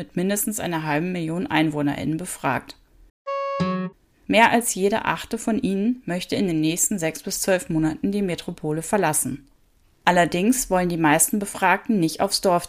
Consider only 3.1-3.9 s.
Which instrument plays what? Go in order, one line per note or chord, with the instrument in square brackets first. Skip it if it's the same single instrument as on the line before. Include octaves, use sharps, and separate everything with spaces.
[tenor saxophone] C#5
[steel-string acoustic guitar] F#3